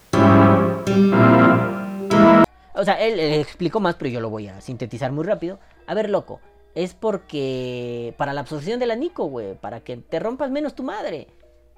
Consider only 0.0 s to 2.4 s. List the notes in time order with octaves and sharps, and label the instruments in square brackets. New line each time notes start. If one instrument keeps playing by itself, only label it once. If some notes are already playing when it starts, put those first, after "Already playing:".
[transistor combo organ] G#2 G3 C#4 E4 [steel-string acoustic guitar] F3
[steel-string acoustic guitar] G3
[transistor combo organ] A#2 F3 C4 E4
[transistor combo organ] E3 A#3 E4 [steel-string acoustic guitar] G#3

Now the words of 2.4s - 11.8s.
O sea, él, explicó más, pero yo lo voy a sintetizar muy rápido. A ver, loco, es porque para la absorción de la Nico, güey, para que te rompas menos tu madre.